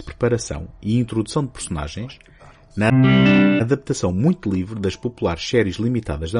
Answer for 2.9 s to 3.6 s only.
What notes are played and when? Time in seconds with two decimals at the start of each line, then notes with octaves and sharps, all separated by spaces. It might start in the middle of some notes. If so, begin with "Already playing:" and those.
Already playing: C3
3.04 G3
3.26 D4